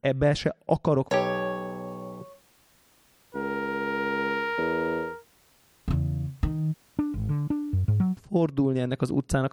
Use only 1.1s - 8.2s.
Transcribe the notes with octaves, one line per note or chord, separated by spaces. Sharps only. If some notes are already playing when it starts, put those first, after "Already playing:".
B1 G4 C#5
C#2 A#4
E2
E2 C#3
D#3
D4
G#1
D3
D4
F#2
G#2
F#3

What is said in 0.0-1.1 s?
ebbe se akarok